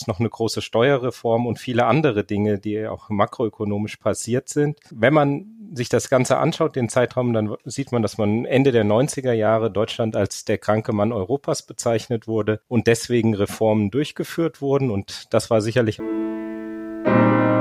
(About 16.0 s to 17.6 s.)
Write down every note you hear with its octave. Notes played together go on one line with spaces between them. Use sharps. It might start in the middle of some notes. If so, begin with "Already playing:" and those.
Already playing: A3 E4
A#2 G3 C4 D#4